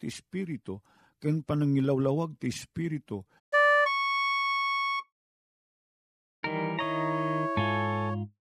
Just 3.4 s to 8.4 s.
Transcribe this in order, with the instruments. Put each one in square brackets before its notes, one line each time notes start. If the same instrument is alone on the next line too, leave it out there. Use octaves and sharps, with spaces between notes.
[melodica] D5
C#6
[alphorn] D#3 [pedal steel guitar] E3 G3 A#4
[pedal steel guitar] D#3 D#5 A#5 [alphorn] E4 [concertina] C#5
[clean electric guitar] G#2 F4 [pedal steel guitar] A4 G#5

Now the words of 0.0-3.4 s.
ti espiritu, ken panangilawlawag ti espiritu,